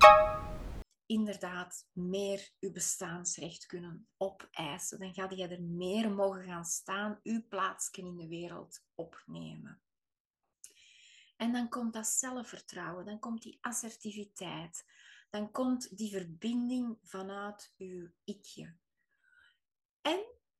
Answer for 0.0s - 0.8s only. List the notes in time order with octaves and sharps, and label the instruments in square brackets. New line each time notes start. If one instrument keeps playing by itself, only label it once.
[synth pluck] D#5 G#5 C#6 D#6 E6